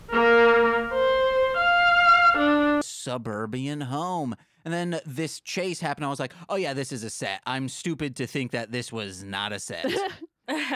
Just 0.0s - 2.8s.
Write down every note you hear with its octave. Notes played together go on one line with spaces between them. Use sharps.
A#3 A#4
C5
F5
D4